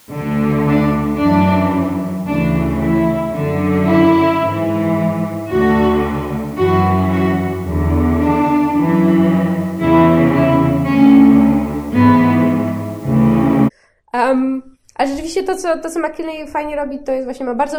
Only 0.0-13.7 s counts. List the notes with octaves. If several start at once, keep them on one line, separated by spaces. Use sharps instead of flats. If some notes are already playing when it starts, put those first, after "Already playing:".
D2 D3
D4
F#2 E3 D4
D2 C#3 E3 D4
E4
F#2 D3
E4
G#2 E3
D2 D3 F#4
F#2 E3 F#4
F#4
E2 D3
D4
F#2 E3
E2 C#3 E3 E4
E4
D2 D3 C#4
G#2 E3 B3
D2 C#3 E3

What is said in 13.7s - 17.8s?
Um, ale rzeczywiście to, co, to, co McKinley fajnie robi, to jest właśnie, ma bardzo